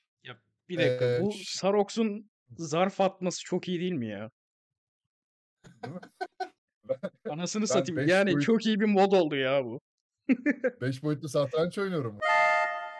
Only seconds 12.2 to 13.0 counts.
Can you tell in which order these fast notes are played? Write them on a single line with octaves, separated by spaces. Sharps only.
D#5 F5 A5